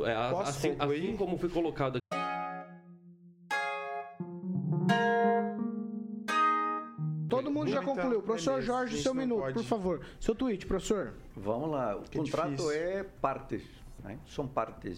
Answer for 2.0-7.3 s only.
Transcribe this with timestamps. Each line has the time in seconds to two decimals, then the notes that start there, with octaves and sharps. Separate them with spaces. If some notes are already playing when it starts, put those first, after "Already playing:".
2.11 F3 C#4 G#4 D#5 F#5
3.51 G#4 C#5 F5
4.20 F3
4.43 F#3
4.55 C#3
4.64 D#3
4.72 F3
4.81 F#3
4.89 G#3 A#3 F4 A#4
5.24 G#3
5.59 A#3
6.28 D#4 G#4 D#5
6.98 D#3